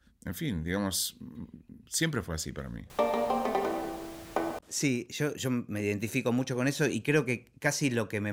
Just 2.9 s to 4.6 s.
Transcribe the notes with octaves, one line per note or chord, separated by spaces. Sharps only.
A#3 D4
A#3
C4
A3
G3
E3
E3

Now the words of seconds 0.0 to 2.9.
En fin, digamos, siempre fue así para mí.